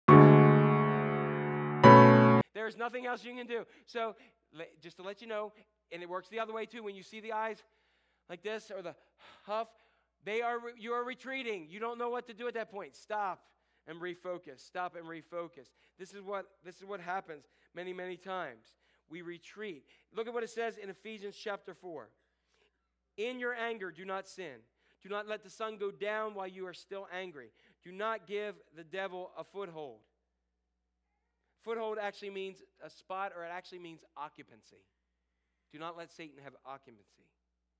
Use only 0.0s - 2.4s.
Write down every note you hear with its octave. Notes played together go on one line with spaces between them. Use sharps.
D2 D3 G#3 C#6
B2 A3 C#4 B5